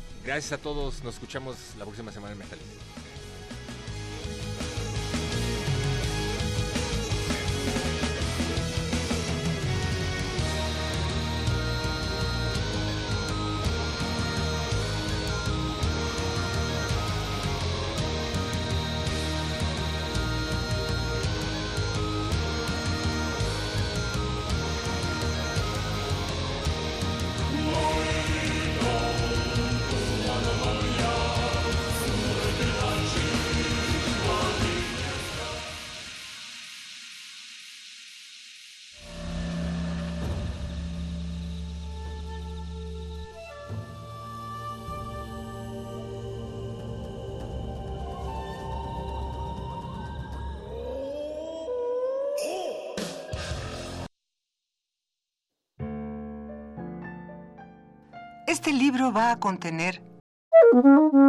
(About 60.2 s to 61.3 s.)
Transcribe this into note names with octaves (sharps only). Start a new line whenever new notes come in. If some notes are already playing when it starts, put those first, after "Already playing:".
E5
A#4
B3
C#4
D#4
C#4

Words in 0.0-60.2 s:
Gracias a todos. Nos escuchamos la próxima semana en Metal. Libro va a contener